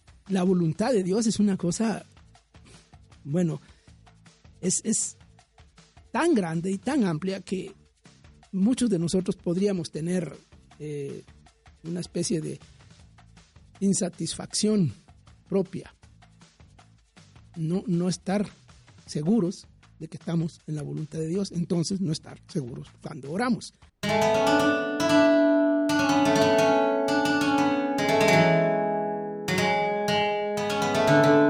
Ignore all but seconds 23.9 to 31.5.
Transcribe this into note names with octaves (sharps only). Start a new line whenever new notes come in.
G#3
A3
B3
C#4
D4
D4
E4
D4
D4
C#4
B3
A3
A3
B3
C#4
D4
D4
C#4
B3
G#3
A3
G#3
F#3
E3
F#3
G#3
G#3
B3
C#4
B3
A3
D3
D3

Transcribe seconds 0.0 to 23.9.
la voluntad de Dios es una cosa, bueno, es, es tan grande y tan amplia que muchos de nosotros podríamos tener eh, una especie de insatisfacción propia no, no estar seguros de que estamos en la voluntad de Dios, entonces no estar seguros cuando oramos.